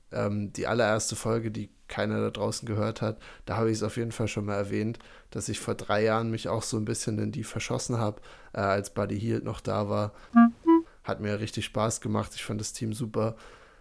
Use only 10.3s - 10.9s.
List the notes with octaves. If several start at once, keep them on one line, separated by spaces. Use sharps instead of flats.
A#3
E4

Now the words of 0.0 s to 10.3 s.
Ähm, die allererste Folge, die keiner da draußen gehört hat, da habe ich es auf jeden Fall schon mal erwähnt, dass ich vor drei Jahren mich auch so ein bisschen in die verschossen habe, äh, als Buddy Hield noch da war.